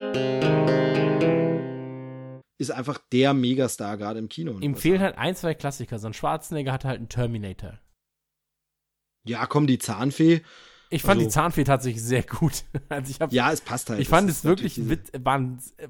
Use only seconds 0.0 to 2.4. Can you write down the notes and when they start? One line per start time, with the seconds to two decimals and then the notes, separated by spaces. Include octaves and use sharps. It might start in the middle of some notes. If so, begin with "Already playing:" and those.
Already playing: G#3 C4
0.14 C3
0.42 D#3 G#3
0.67 C3
0.95 D#3 G#3
1.21 E3